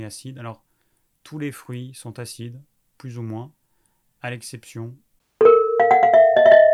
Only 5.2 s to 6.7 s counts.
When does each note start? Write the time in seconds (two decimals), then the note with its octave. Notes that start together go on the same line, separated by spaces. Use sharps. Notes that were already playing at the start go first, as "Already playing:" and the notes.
5.41 A4
5.45 A#4
5.80 F5
5.91 F#5
6.03 F5
6.14 E5
6.37 D#5
6.46 E5
6.52 D#5